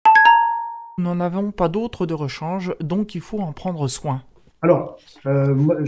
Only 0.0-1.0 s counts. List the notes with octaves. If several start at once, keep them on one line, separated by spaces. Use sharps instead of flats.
A5
G#6
A#5